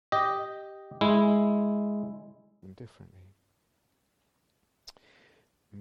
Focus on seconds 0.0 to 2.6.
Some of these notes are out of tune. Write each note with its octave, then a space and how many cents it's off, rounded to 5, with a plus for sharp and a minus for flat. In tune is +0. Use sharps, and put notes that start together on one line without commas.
G4 +0 D#5 +0
G#3 +0 E4 +0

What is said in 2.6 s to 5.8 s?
them differently. I'm